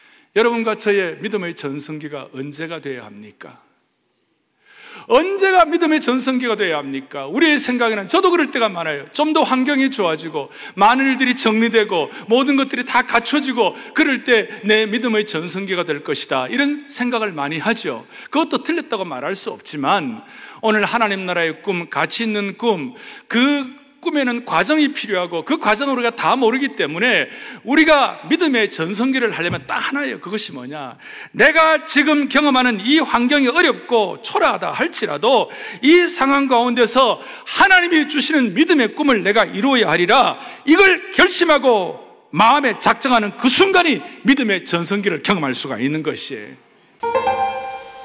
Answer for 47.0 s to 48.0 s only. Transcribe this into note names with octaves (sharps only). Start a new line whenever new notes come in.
A#4
C5
G5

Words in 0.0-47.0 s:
여러분과 저의 믿음의 전성기가 언제가 되어야 합니까? 언제가 믿음의 전성기가 되어야 합니까? 우리의 생각에는 저도 그럴 때가 많아요. 좀 더 환경이 좋아지고 많은 일들이 정리되고 모든 것들이 다 갖춰지고 그럴 때 내 믿음의 전성기가 될 것이다. 이런 생각을 많이 하죠. 그것도 틀렸다고 말할 수 없지만 오늘 하나님 나라의 꿈, 가치 있는 꿈, 그 꿈에는 과정이 필요하고 그 과정을 우리가 다 모르기 때문에 우리가 믿음의 전성기를 하려면 딱 하나예요. 그것이 뭐냐? 내가 지금 경험하는 이 환경이 어렵고 초라하다 할지라도 이 상황 가운데서 하나님이 주시는 믿음의 꿈을 내가 이루어야 하리라 이걸 결심하고 마음에 작정하는 그 순간이 믿음의 전성기를 경험할 수가 있는 것이에요.